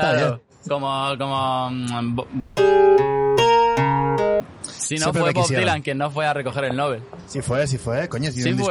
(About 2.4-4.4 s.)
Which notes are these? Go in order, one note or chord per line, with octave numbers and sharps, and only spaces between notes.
G3 G#4
C#3
A#3 A#4
C#3
G#3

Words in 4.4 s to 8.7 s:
si no Siempre fue Bob. Dylan quien no fue a recoger el Nobel. Sí fue, sí fue, coño, Sí un fue.